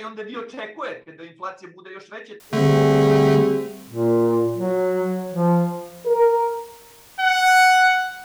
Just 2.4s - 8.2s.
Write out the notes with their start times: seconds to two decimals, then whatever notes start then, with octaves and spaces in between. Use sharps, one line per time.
2.53 D3 G3 A3 C4 G#4
3.89 A#2
4.55 F#3
5.32 F3
6.06 A#4
7.21 F#5